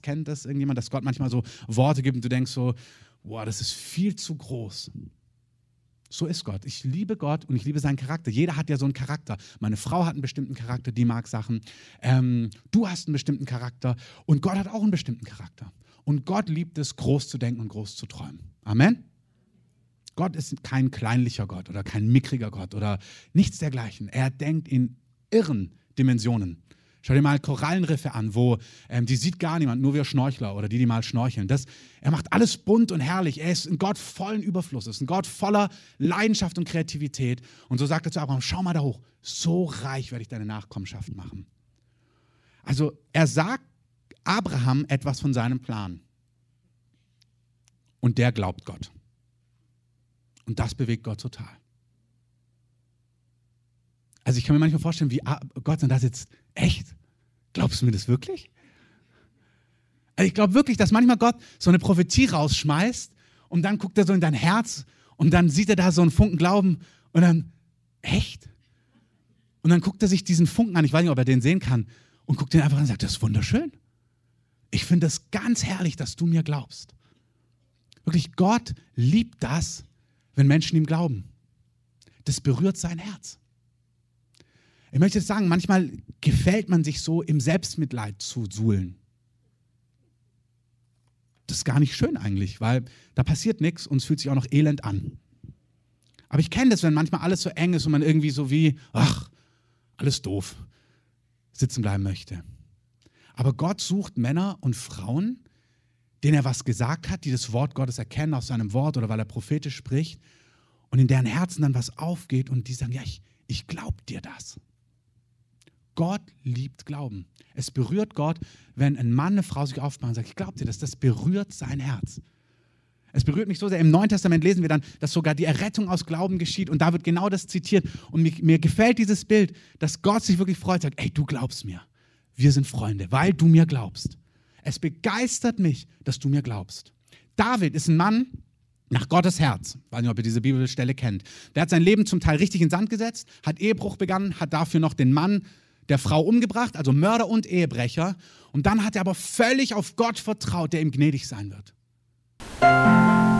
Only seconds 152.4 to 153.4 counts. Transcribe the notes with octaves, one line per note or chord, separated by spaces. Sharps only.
C3 F5
F3 A3
C3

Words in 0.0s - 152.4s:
Kennt das irgendjemand, dass Gott manchmal so Worte gibt und du denkst so, boah, das ist viel zu groß. So ist Gott. Ich liebe Gott und ich liebe seinen Charakter. Jeder hat ja so einen Charakter. Meine Frau hat einen bestimmten Charakter, die mag Sachen. Ähm, du hast einen bestimmten Charakter und Gott hat auch einen bestimmten Charakter. Und Gott liebt es, groß zu denken und groß zu träumen. Amen. Gott ist kein kleinlicher Gott oder kein mickriger Gott oder nichts dergleichen. Er denkt in irren Dimensionen. Schau dir mal Korallenriffe an, wo ähm, die sieht gar niemand, nur wir Schnorchler oder die, die mal schnorcheln. Das, er macht alles bunt und herrlich. Er ist ein Gott vollen Überflusses, ein Gott voller Leidenschaft und Kreativität. Und so sagt er zu Abraham: Schau mal da hoch, so reich werde ich deine Nachkommenschaft machen. Also er sagt Abraham etwas von seinem Plan. Und der glaubt Gott. Und das bewegt Gott total. Also ich kann mir manchmal vorstellen, wie Gott und das jetzt echt. Glaubst du mir das wirklich? Also ich glaube wirklich, dass manchmal Gott so eine Prophetie rausschmeißt und dann guckt er so in dein Herz und dann sieht er da so einen Funken Glauben und dann, echt? Und dann guckt er sich diesen Funken an, ich weiß nicht, ob er den sehen kann, und guckt den einfach an und sagt, das ist wunderschön. Ich finde es ganz herrlich, dass du mir glaubst. Wirklich, Gott liebt das, wenn Menschen ihm glauben. Das berührt sein Herz. Ich möchte sagen, manchmal gefällt man sich so im Selbstmitleid zu suhlen. Das ist gar nicht schön eigentlich, weil da passiert nichts und es fühlt sich auch noch elend an. Aber ich kenne das, wenn manchmal alles so eng ist und man irgendwie so wie, ach, alles doof, sitzen bleiben möchte. Aber Gott sucht Männer und Frauen, denen er was gesagt hat, die das Wort Gottes erkennen aus seinem Wort oder weil er prophetisch spricht und in deren Herzen dann was aufgeht und die sagen, ja, ich, ich glaube dir das. Gott liebt Glauben. Es berührt Gott, wenn ein Mann, eine Frau sich aufmacht und sagt, ich glaube dir das, das berührt sein Herz. Es berührt mich so sehr. Im Neuen Testament lesen wir dann, dass sogar die Errettung aus Glauben geschieht. Und da wird genau das zitiert. Und mir, mir gefällt dieses Bild, dass Gott sich wirklich freut, sagt, ey, du glaubst mir. Wir sind Freunde, weil du mir glaubst. es begeistert mich, dass du mir glaubst. David ist ein Mann nach Gottes Herz. Ich weiß nicht, ob ihr diese Bibelstelle kennt. Der hat sein Leben zum Teil richtig in Sand gesetzt, hat Ehebruch begangen, hat dafür noch den Mann der Frau umgebracht, also Mörder und Ehebrecher. Und dann hat er aber völlig auf Gott vertraut, der ihm gnädig sein wird.